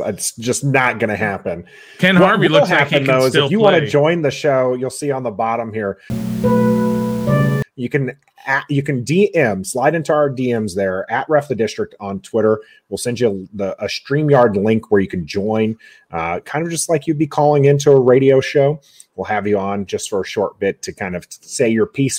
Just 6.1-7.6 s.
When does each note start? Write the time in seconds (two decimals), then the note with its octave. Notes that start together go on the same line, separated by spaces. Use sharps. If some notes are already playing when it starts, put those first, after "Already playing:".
Already playing: B2 F#3 A3
6.43 B2 A3 B4
7.27 C#3 G3 D5